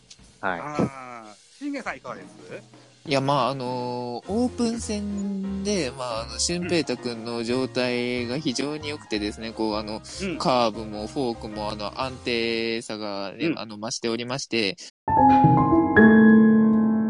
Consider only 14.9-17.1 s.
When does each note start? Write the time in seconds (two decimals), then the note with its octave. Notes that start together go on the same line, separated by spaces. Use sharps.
15.08 A5
15.17 C4 G#5
15.44 D#3
15.57 C6
15.71 E4
15.96 A3 G#6